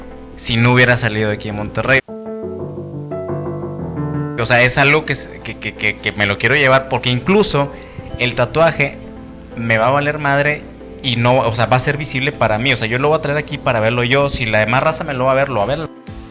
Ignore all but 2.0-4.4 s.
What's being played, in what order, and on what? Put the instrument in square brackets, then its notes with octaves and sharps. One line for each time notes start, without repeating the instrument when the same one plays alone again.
[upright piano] A3
A3
F#2
G1
G1
D3
F#2 E5
G1
G1
G1
E1
D3
D3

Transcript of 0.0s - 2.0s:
si no hubiera salido de aquí en Monterrey.